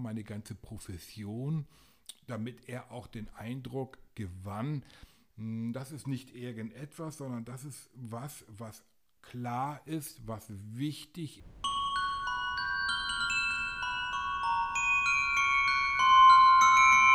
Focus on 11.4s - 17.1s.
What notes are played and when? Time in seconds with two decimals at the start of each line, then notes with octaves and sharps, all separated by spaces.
11.64 C#6 F#7
11.96 F#6
12.27 B5
12.58 G6
12.89 F6 G7
13.09 F#7
13.20 F6
13.30 E7
13.51 F#6
13.82 B5
14.13 C#6
14.43 A#5
14.75 C#6 D#7
15.06 F6 D7
15.37 C#6 C#7
15.68 F#6
15.99 C6
16.30 F6
16.61 E6 C#7
16.77 D7
16.92 C6 C#7